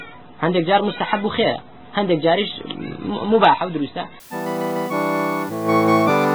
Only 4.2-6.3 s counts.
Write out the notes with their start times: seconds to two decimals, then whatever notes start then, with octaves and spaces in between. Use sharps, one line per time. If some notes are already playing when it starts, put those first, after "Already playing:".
4.31 E3 G3 B3 A5
4.46 B5
4.60 B5
4.75 B5
4.90 E3 G3 D4 C#6
5.49 A2 E3 A3
5.68 C#6
5.87 C#6
6.06 D3 G3 B3 D4 D6